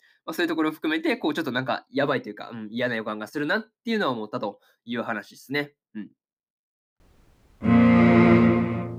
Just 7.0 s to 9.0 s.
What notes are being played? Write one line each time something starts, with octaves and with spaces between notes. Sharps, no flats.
F2 A#2 F3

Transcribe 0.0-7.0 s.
まあ、そういうところを含めて、こう、ちょっとなんか、やばいというか、うん、嫌な予感がするなっていうのは思ったという話ですね。うん。と